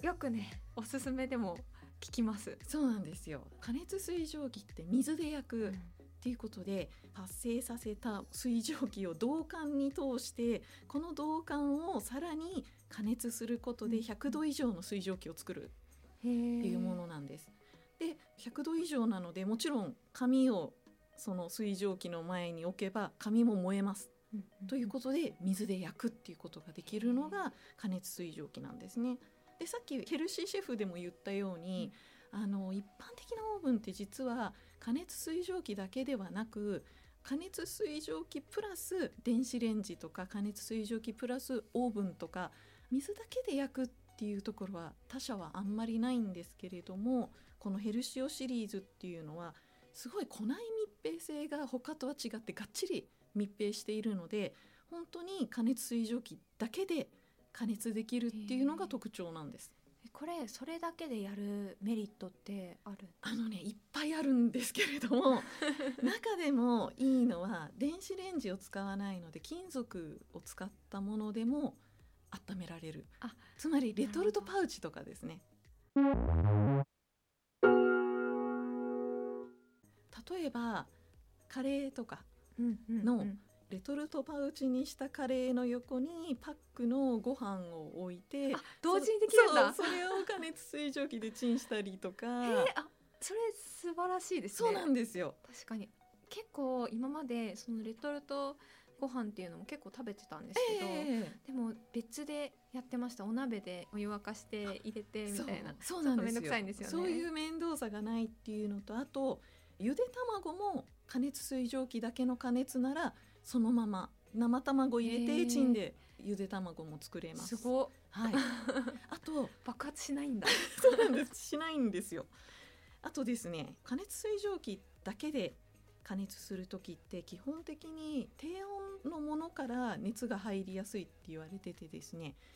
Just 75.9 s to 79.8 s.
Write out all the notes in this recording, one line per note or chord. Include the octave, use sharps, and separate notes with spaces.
C#4
A#1
E2
G#2
C#3
B3 F#4 G#4 F6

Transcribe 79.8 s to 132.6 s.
例えばカレーとかのレトルトパウチにしたカレーの横にパックのご飯を置いて同時にできるんだ。それを加熱水蒸気でチンしたりとか。それ素晴らしいですね。そうなんですよ。確かに。結構今までそのレトルトご飯っていうのも結構食べてたんですけど、えー、でも別でやってました。お鍋でお湯沸かして入れてみたいな。そうなんですよ、ね、そういう面倒さがないっていうのとあとゆで卵も加熱水蒸気だけの加熱ならそのまま生卵入れてチンでゆで卵も作れます。すごはい。あと爆発しないんだ。そうなんです。しないんですよ。あとですね加熱水蒸気だけで加熱する時って基本的に低温のものから熱が入りやすいって言われててですね